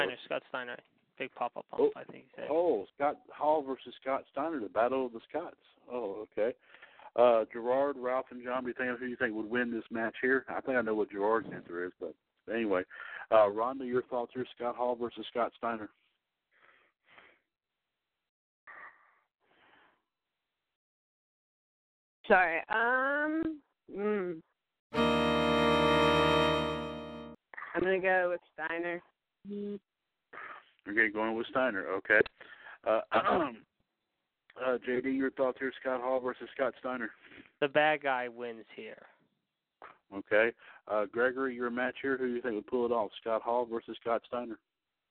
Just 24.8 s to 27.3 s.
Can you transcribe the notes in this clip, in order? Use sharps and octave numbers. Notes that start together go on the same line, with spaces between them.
D#2 E3 A#3 D4 D#5